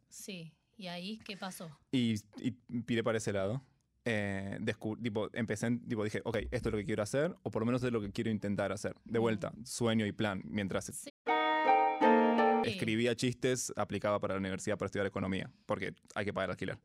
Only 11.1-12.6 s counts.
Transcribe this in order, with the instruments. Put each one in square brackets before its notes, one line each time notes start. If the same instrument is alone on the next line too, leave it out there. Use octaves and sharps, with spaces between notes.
[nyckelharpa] D#4 [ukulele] A#4 F#5 A#5
[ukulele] A4 C5 G5 A#5
[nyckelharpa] A#3 [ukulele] D#4 A4 C5 D#5
[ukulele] A4 D5 G5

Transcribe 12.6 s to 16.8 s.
escribía chistes, aplicaba para la universidad para estudiar economía, porque hay que pagar alquiler.